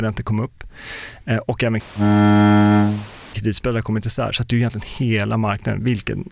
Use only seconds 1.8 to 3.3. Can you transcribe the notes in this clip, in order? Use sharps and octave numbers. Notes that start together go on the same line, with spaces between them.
G#2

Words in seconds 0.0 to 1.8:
räntor kom upp. Eh, och även